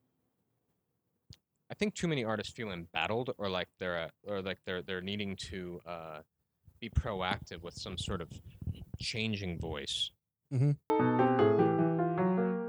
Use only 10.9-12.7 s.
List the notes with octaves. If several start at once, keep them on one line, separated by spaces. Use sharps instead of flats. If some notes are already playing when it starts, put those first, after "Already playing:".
Already playing: D#4 A4
B2
C4 G4
A2 G#4
E3 G4
E3
F4
F#3
A#3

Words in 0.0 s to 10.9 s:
I think too many artists feel embattled, or like they're uh, or like they're they're needing to uh, be proactive with some sort of changing voice. Mhm.